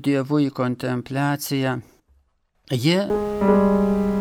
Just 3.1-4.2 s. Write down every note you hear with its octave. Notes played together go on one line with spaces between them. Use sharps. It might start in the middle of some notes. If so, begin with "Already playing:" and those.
Already playing: G#3
G3
G#3